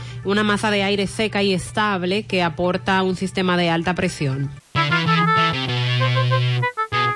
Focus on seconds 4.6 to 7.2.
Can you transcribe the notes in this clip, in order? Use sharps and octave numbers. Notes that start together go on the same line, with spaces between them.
D3 E4
E3 F4
E3 A4
G#4
A4
E3
C3
B2
C5
C5
C5
B4
A4
B2 G#4